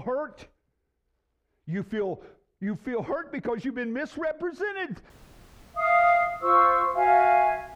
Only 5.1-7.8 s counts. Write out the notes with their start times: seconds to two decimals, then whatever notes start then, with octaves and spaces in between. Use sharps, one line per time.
5.76 E5 F5 D#6
6.42 F4 C5 C#6 E6
6.95 F#4 E5 F5 G#5